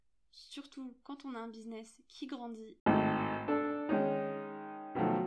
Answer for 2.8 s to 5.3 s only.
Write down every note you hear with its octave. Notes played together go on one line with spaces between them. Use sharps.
G#1 A2 D#3 A3
D4 A4
D#3 G#3 C#4 D#4
B2 D#3 F3 F#3 A3